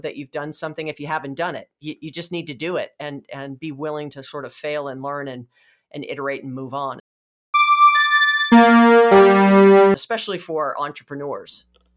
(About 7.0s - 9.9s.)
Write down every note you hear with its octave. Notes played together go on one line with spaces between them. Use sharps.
D6
A6
A#3
G3